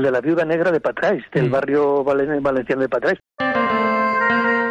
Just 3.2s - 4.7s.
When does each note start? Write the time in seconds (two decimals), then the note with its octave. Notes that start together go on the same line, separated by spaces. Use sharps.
3.39 C4 D5
3.54 A#3 C5
3.70 A3
4.21 A#4
4.30 A#3 C5
4.45 A#4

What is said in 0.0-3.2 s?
de la viuda negra de Patrais, del mm. barrio valenciano de Patrais,